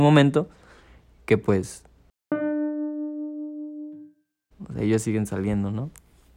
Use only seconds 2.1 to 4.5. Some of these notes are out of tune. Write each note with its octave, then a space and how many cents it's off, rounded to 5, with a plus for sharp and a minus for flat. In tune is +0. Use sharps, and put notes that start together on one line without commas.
D4 +35